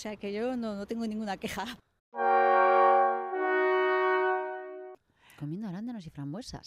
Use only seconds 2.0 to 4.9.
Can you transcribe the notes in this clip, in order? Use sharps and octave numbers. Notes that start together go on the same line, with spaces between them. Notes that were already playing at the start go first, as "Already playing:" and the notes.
A#3 F#4 A#4 C#5 G5
D#4 F#4